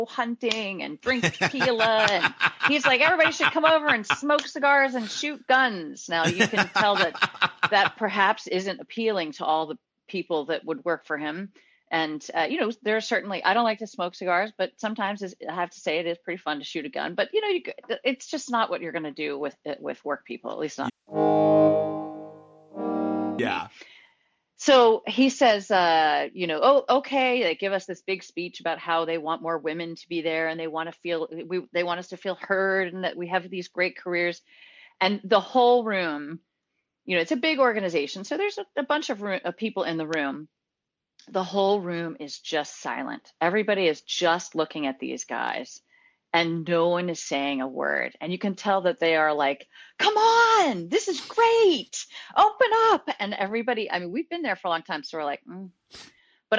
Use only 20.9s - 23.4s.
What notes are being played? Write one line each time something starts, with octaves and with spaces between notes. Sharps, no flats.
G#2 D#3 G#3
G#2 G3 A#3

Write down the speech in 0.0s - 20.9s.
hunting and drink tequila. and he's like, everybody should come over and smoke cigars and shoot guns. Now you can tell that that perhaps isn't appealing to all the people that would work for him. And uh, you know, there are certainly I don't like to smoke cigars, but sometimes I have to say it is pretty fun to shoot a gun. But you know, you, it's just not what you're going to do with with work people, at least not